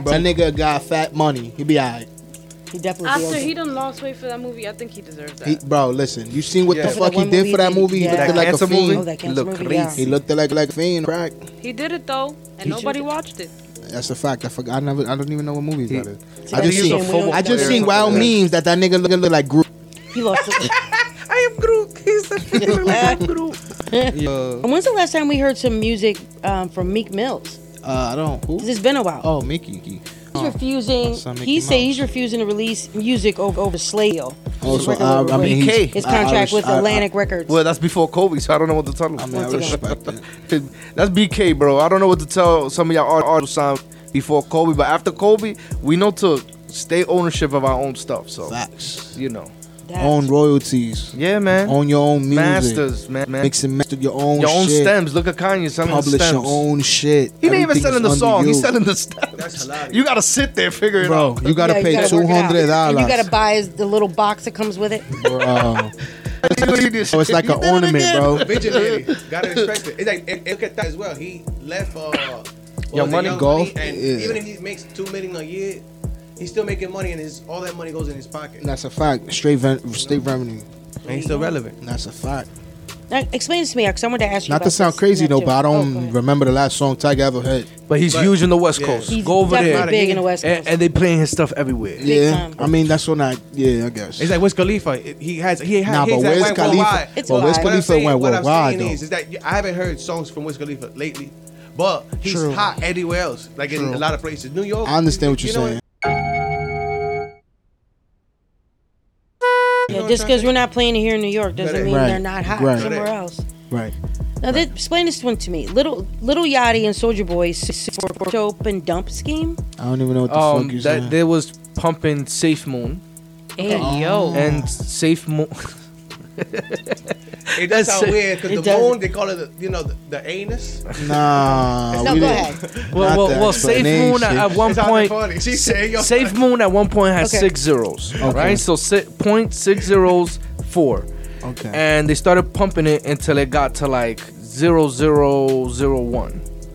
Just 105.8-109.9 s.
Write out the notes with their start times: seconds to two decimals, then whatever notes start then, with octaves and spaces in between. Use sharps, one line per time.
106.02 G1 D#2 G#4 F5 G5 C#7
109.43 B4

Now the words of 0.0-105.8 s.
bro, that nigga got fat money. He be alright. He definitely After feels he done lost weight for that movie, I think he deserved that. He, bro, listen. You seen what Yeah. the For fuck he one did movie for that he- movie? He yeah. looked That like a cancer fiend. movie? Oh, that cancer Look movie, crazy. yeah. He looked like like a fiend. Crack. He did it though, and nobody watched it. That's a fact. I forgot. I never. I don't even know what movie that is. See, I that's just a seen. shame. I just know. seen wild memes that that nigga look, look like Groot. He lost it. I am Groot. He's the Groot. Yeah. And When's the last time we heard some music um, from Meek Mills? Uh, I don't. Who? 'Cause it's been a while. Oh, Mickey. He- He's refusing. my son Mickey He say he's refusing to release music over over Slayo. Also, His I, I mean, he's, his contract I, with I, Atlantic Records. Well, that's before Kobe, so I don't know what to tell him. I, mean, I Once again. respect it. That's BK, bro. I don't know what to tell some of y'all art- artists signed before Kobe, but after Kobe, we know to stay ownership of our own stuff. So Facts. you know, That's- Own royalties. yeah, man. Own your own music. Masters, man. man. Mix and master your own Your own shit. stems. Look at Kanye selling the Publish stems. your own shit. He ain't even Everything selling the song. under He's you. selling the stems. You gotta sit there, figure it Bro, out. you gotta Yeah, pay work two it out. hundred And dollars. you gotta buy the little box that comes with it. Bro. So it's like an ornament, bro. Vigilante. Gotta respect it. It's like and, and look at that as well. He left uh what Young Money? Young Golf? and Yeah. even if he makes two million a year, he's still making money and his all that money goes in his pocket. That's a fact. Straight ven- state revenue. And he's still relevant. That's a fact. Now, explain this to me, because I wanted to ask you. Not about to sound this crazy though, but I Oh, don't go remember the last song Tyga ever had. But he's But- huge in the West yeah. Coast. He's Go over definitely there. big in the West Coast. And, and they playing his stuff everywhere. Yeah, time. I mean that's when I. Yeah, I guess. It's like Wiz Khalifa. He has he has Nah, but that Wiz Khalifa- It's but Wiz wide. Khalifa went what I'm worldwide saying though. is, is that I haven't heard songs from Wiz Khalifa lately, but he's True. hot everywhere else, like in a lot of places. New York. I understand what you're you know, saying.